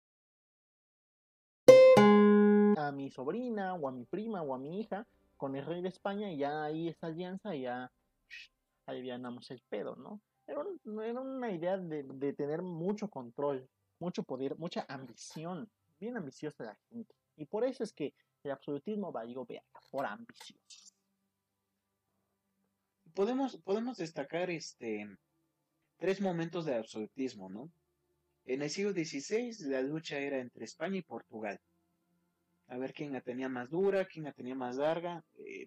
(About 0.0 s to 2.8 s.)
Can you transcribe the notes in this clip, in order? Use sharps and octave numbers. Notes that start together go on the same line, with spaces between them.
C5
G#3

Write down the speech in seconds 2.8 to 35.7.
a mi sobrina, o a mi prima, o a mi hija, con el rey de España, y ya ahí esta alianza, y ya shh, alivianamos el pedo, ¿no? Era, un- era una idea de, de tener mucho control, mucho poder, mucha ambición, bien ambiciosa la gente. Y por eso es que el absolutismo valió verga, por ambicioso. podemos, podemos destacar este tres momentos de absolutismo, ¿no? En el siglo XVI la lucha era entre España y Portugal. A ver quién la tenía más dura, quién la tenía más larga. eh,